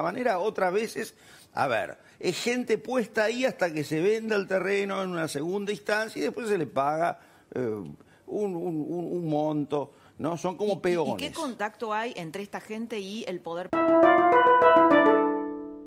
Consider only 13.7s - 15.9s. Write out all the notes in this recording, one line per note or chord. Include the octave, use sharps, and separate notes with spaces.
E4 E5
E4
F4 D5
F4
B4
B4
B4 E5
E4
D4 D5
A4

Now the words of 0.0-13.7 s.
manera, otras veces... A ver, es gente puesta ahí hasta que se venda el terreno en una segunda instancia y después se le paga eh, un, monto, ¿no? Son como peones. ¿Y qué contacto hay entre esta gente y el poder